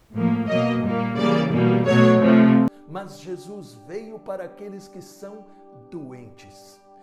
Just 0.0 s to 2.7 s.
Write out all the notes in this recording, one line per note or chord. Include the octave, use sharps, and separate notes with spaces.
A2 F3 A#3
B2 F#3 A#3 D#5
A#2 G3 A#3
C#3 E3 G3 A#3 D5
B2 G3 A#3
B2 F#3 A3 C#5
C3 F3 A3